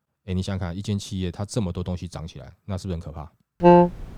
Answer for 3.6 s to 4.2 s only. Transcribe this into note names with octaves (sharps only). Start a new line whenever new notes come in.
F3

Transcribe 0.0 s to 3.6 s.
哎，你想想看，一间企业它这么多东西涨起来，那是不是很可怕？